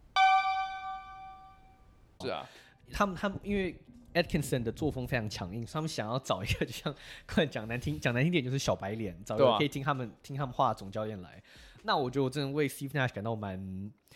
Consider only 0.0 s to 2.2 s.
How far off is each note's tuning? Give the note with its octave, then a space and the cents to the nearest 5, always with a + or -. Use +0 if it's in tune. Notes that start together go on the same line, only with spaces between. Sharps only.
G5 -45 D6 +0